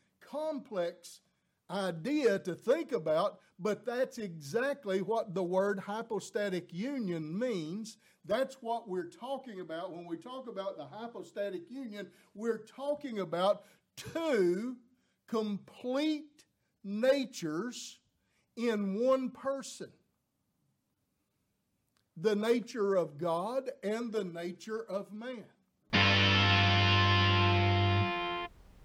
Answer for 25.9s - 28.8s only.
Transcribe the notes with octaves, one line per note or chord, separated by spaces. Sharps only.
G2 F4 A4